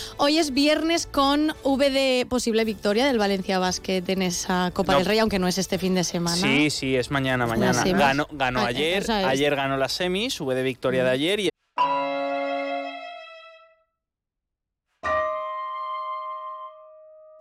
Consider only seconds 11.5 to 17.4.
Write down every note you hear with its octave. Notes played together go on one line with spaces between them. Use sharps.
C#4 E5 F5 B5
D#5 C6 D6 A#6